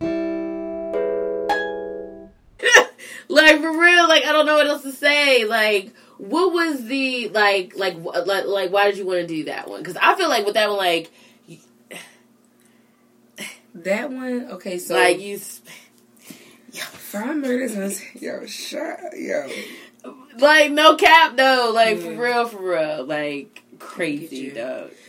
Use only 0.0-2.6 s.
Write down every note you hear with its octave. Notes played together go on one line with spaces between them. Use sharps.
G3 E4
G#4 B4 C#5
G#5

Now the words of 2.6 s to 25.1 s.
like for real, like I don't know what else to say. Like, what was the like, like, like, like why did you want to do that one? Because I feel like with that one, like, That one. Okay. So like you, five murders and yo shut yo. like no cap though, like for real, for real, like crazy, dog.